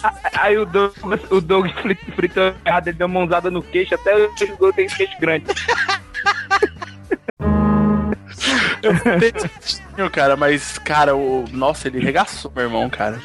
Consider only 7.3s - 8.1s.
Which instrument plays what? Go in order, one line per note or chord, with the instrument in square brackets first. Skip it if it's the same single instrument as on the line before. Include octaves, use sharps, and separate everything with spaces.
[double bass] D#2 G#3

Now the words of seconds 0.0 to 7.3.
aí o Douglas, o Douglas frit- fritou errado, ele deu uma mãozada no queixo, até o Douglas tem queixo grande.